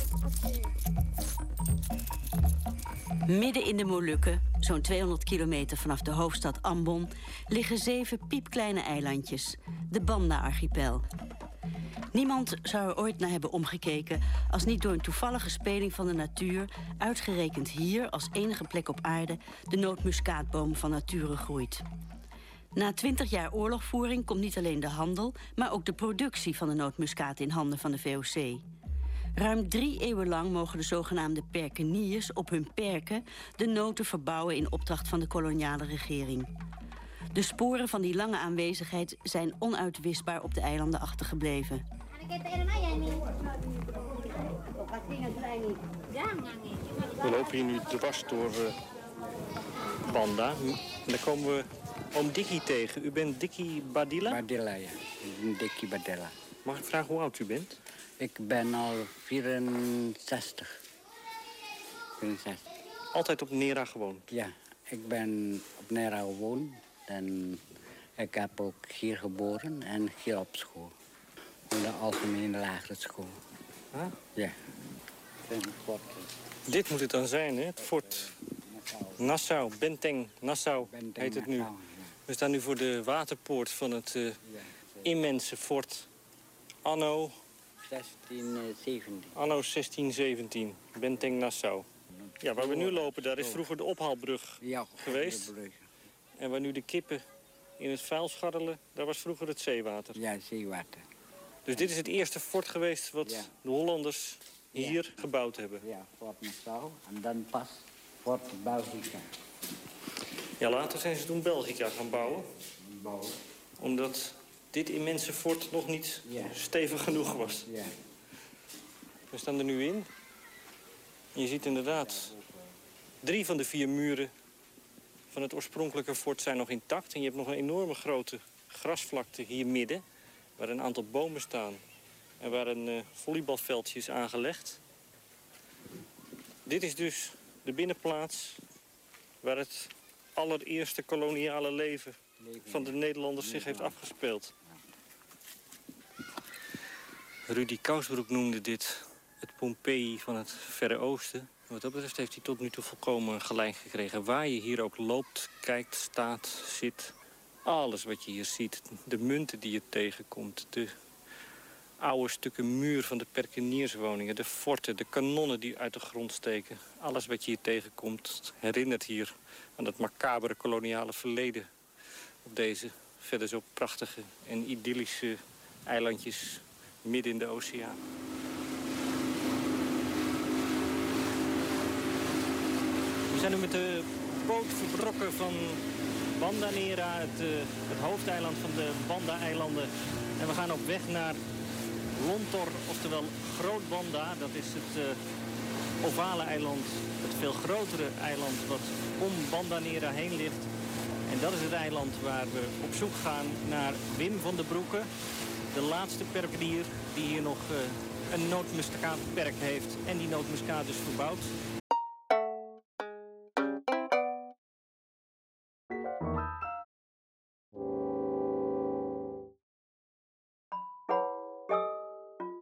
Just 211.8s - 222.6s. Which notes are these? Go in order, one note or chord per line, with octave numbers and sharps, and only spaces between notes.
A#5
A3 E5 F#5
G#3
C#3 G3
C4 E4
B3 D5 F#5
A#3 F#4 G#4 B6
C5 D5 F5 F#5
E2 D#3 A#3 A#4 E5 C#6
A5 B5 D#6 E6 G6
F5 A#5 E6 E7
D#2 G#2 C#4 G4 B4
B5
E4 G#4 B4 C#5 F#5 B5
G4 A4 D#5 G#5 D#6 E6
F4